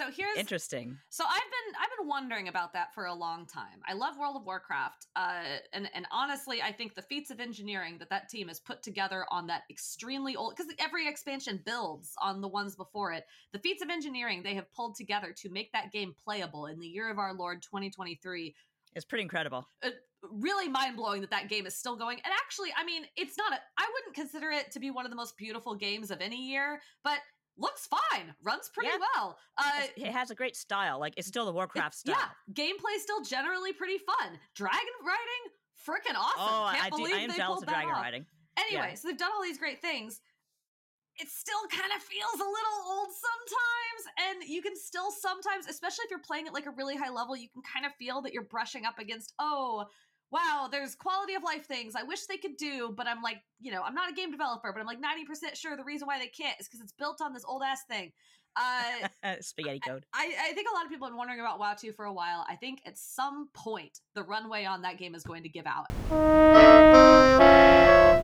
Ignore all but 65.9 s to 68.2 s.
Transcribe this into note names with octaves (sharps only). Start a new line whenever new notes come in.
D#4
D3 E5
C4
F3 C#4 E5
C#5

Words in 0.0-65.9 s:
So here's interesting. So I've been I've been wondering about that for a long time. I love World of Warcraft, uh, and and honestly, I think the feats of engineering that that team has put together on that extremely old because every expansion builds on the ones before it. The feats of engineering they have pulled together to make that game playable in the year of our Lord 2023 is pretty incredible. Uh, really mind blowing that that game is still going. And actually, I mean, it's not a, I wouldn't consider it to be one of the most beautiful games of any year, but looks fine, runs pretty yeah. well. Uh, it has a great style. Like it's still the Warcraft style. Yeah, gameplay still generally pretty fun. Dragon riding, freaking awesome. Oh, Can't I, believe I am they jealous of dragon off. riding. Anyway, yeah. so they've done all these great things. It still kind of feels a little old sometimes, and you can still sometimes, especially if you're playing at like a really high level, you can kind of feel that you're brushing up against, oh, wow, there's quality of life things I wish they could do, but I'm like, you know, I'm not a game developer, but I'm like 90% sure the reason why they can't is because it's built on this old ass thing. Uh, Spaghetti code. I, I, think a lot of people have been wondering about WoW 2 for a while. I think at some point the runway on that game is going to give out